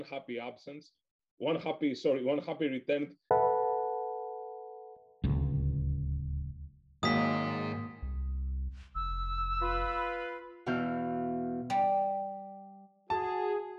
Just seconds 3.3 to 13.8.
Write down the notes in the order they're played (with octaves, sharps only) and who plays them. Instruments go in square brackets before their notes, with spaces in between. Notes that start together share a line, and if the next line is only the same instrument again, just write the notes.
[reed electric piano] A4 B4 E5 F#5 A5 B5
[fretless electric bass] D1 C#2
[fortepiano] G#1 F#3 [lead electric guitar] G#2 G#4 [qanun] A#3 [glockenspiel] D#6 B6
[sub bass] C2
[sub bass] F1 [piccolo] E6
[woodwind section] F4 B4
[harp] E2 B2 E3 F5 G6
[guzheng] G3
[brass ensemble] F#4 G#4 [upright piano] A5